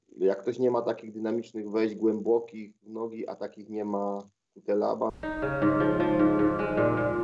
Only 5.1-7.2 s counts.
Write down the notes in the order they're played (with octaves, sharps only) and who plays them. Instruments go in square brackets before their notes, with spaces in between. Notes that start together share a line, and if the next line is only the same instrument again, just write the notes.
[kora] D#4
C#3
G#2
F3
F3
G#2
G#2
G#3
A#2
A#2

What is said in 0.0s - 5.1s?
jak ktoś nie ma takich dynamicznych wejść głębokich w nogi, a takich nie ma Kutelaba,